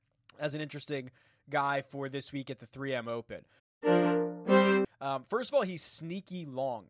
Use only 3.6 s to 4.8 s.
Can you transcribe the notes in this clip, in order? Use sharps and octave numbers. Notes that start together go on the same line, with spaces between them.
F3 D4 A#4
G3 C4 G4 C5